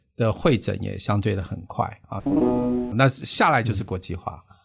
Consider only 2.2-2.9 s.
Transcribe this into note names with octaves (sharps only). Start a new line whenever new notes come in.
C#3
G2
D#3
B2